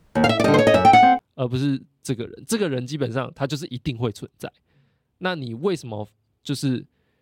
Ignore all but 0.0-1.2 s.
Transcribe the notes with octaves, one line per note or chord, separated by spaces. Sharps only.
D#2
F5
E5
D5
D3 G3 D#5
C5
C#5
D#5
F#2 E5
G5
F#5
C4